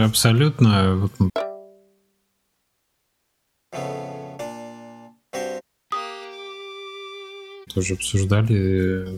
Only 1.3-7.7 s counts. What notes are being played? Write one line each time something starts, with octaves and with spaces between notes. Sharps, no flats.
G3 D5 E5
F2 A2 C#3 A3 B3
A#2 D4 D5
G2 C4 F#4 G4 C5 C#6
A#3 G4 D#6 F#6
D6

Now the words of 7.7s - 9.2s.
тоже обсуждали,